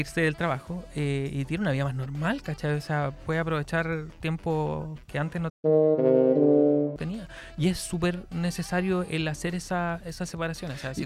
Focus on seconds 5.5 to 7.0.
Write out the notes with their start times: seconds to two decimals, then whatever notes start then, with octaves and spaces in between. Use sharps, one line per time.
5.64 D#3
5.98 C3
6.36 D3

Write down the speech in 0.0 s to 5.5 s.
irse del trabajo. eh, y tiene una vida más normal, ¿cachai? O sea, puede aprovechar tiempo que antes no